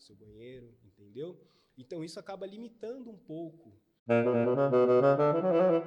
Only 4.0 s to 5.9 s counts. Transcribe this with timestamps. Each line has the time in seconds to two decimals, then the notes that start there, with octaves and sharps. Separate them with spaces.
4.09 A#2
4.25 B2
4.34 A#2
4.45 B2
4.56 C#3
4.71 B2
4.87 B2
5.01 C#3
5.18 D3
5.33 E3
5.42 F#3
5.52 E3
5.60 F#3
5.70 E3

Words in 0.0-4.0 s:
o seu banheiro, entendeu? Então isso acaba limitando um pouco